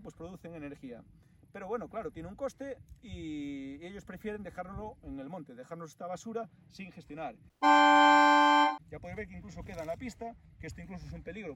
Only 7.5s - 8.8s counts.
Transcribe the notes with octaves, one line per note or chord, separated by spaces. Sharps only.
D4 G5 C6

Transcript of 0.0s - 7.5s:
pues producen energía. Pero bueno, claro, tiene un coste y ellos prefieren dejarlo en el monte, dejarnos esta basura sin gestionar.